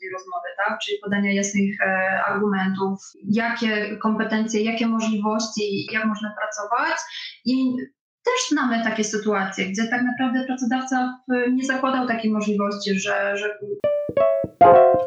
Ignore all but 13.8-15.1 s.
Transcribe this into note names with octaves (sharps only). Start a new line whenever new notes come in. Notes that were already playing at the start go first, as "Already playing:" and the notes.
D5
C#5 E5
F3 G#4 C5 F5
F#4 E5